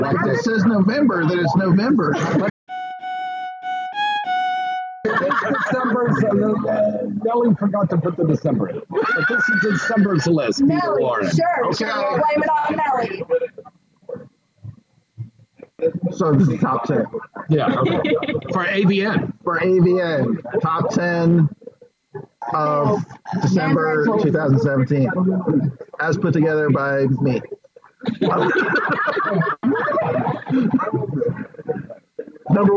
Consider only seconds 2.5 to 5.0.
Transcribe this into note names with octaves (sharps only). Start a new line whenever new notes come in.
F#5
F#5
F#5
G#5
F#5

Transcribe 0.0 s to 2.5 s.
like If it says November, then it's November. But